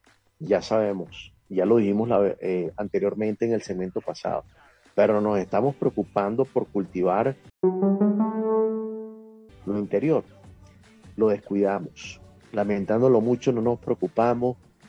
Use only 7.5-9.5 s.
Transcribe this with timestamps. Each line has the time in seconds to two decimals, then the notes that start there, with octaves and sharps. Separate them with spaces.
7.63 F#3
7.82 G3
8.00 G#3
8.19 A3